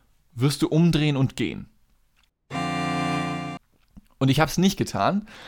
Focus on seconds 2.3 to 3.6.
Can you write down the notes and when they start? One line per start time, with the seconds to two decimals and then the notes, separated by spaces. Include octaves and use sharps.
2.50 F2 D3 C4 F5 D6